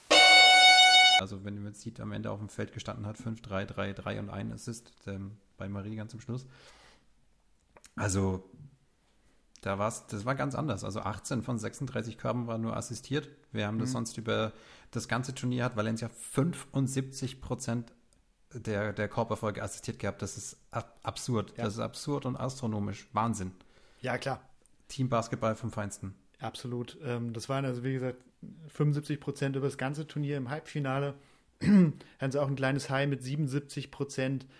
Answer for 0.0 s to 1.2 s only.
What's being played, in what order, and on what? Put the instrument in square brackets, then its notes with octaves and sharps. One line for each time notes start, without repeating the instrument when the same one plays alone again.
[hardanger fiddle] F#5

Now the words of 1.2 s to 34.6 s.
Also wenn man sieht, am Ende auf dem Feld gestanden hat 5, 3, 3, 3 und 1 Assist ähm, bei Marie ganz zum Schluss. Also da war's, das war ganz anders. Also 18 von 36 Körben war nur assistiert. Wir haben das mhm. sonst über das ganze Turnier hat Valencia 75 Prozent der, der Korberfolge assistiert gehabt. Das ist ab absurd. Ja. Das ist absurd und astronomisch. Wahnsinn. Ja, klar. Team Basketball vom Feinsten. Absolut. Ähm, das waren also, wie gesagt, 75 Prozent über das ganze Turnier im Halbfinale. Haben sie auch ein kleines High mit 77 Prozent.